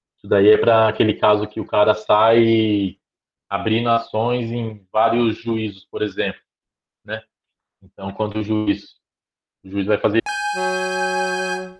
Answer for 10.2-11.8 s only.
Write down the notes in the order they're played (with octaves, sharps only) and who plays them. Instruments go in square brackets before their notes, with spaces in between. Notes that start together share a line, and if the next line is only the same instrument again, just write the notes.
[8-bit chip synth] G#5 G6
[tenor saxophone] F#3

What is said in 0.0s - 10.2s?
isso daí é para aquele caso que o cara sai abrindo ações em vários juízos, por exemplo, né? Então, quando o juiz, o juiz vai fazer